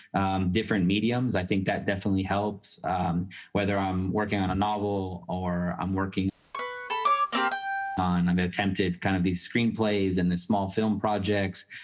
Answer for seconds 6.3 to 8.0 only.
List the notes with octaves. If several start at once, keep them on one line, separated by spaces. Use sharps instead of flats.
B4 C#6
A4 A5 B5
C#5 D6
A#3 C4 G4
G5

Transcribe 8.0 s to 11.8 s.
on i've attempted kind of these screenplays and the small film projects